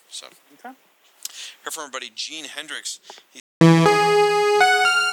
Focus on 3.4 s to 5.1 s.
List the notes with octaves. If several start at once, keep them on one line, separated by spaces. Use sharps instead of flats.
E3
G#4
F#5
F6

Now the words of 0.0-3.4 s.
So. Okay. Here from our buddy Gene Hendricks. He